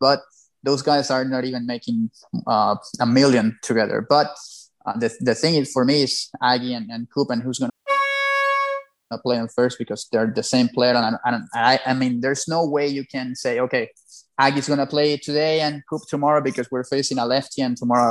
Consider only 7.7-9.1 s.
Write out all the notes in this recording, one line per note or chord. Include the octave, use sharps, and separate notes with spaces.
C#5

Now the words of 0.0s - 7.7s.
But those guys are not even making uh, a million together. But uh, the, the thing is for me is Aggie and, and Coop and who's going